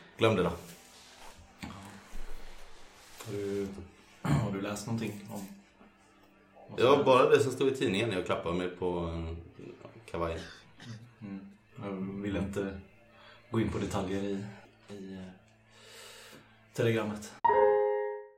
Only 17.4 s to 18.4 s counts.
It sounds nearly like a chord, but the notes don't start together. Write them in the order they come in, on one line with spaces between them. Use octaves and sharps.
A#5 G#4 C5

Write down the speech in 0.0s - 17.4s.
Glöm det då. Har du, har du läst någonting om... Ja, bara det som stod i tidningen. Jag klappar mig på eh, kavajen. Mm. Jag vill inte gå in på detaljer i, i eh, telegrammet.